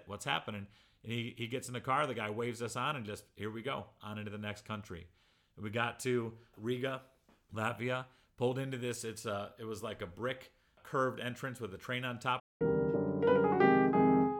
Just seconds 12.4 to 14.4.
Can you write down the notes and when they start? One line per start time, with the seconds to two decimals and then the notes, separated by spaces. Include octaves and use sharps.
12.61 E1 D2 C3 D#3 G3 A#4
12.94 F#2 D3 G3
13.22 A#4
13.27 F#2 D3 G3 B4
13.35 A#4
13.44 G#4
13.52 F#4
13.60 F2 C3 D#3 G#3 G4
13.93 F2 C3 D#3 G#3 G#4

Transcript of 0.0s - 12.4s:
What's happening? And he, he gets in the car, the guy waves us on, and just here we go, on into the next country. We got to Riga, Latvia pulled into this. It's a, it was like a brick curved entrance with a train on top.